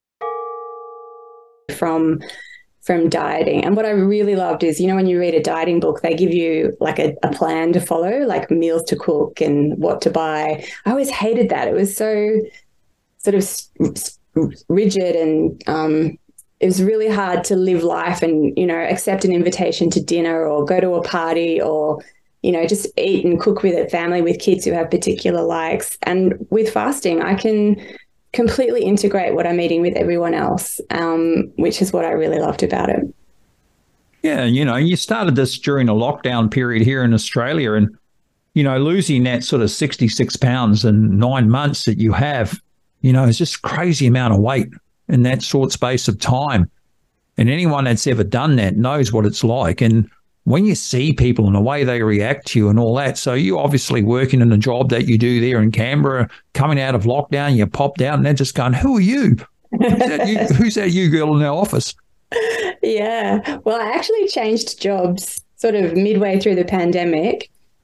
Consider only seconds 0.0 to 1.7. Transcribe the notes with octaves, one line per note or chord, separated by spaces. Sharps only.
A4 A#4 F5 F#5 G#5 D6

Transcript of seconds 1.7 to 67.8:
from from dieting. And what I really loved is, you know, when you read a dieting book, they give you like a, a plan to follow, like meals to cook and what to buy. I always hated that. It was so sort of rigid and um, it was really hard to live life and you know accept an invitation to dinner or go to a party or you know, just eat and cook with a family with kids who have particular likes. And with fasting, I can completely integrate what I'm eating with everyone else, um, which is what I really loved about it. Yeah, you know, you started this during a lockdown period here in Australia, and you know, losing that sort of 66 pounds in nine months that you have, you know, is just crazy amount of weight in that short space of time. And anyone that's ever done that knows what it's like. And when you see people and the way they react to you and all that. So you obviously working in the job that you do there in Canberra, coming out of lockdown, you popped out and they're just going, Who are you? Who's that you, who's that you girl in our office? Yeah. Well, I actually changed jobs sort of midway through the pandemic.